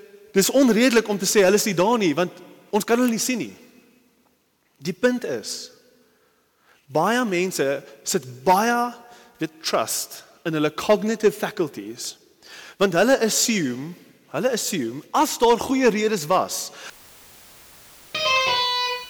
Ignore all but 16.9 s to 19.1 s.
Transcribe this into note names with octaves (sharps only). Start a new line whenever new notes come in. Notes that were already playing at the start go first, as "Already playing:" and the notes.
D#5
C5
C5
B4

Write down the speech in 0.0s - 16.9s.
dis onredelik om te sê hulle is nie daar nie want ons kan hulle nie sien nie. Die punt is baie mense sit baie with trust in hulle cognitive faculties want hulle assume hulle assume as daar goeie redes was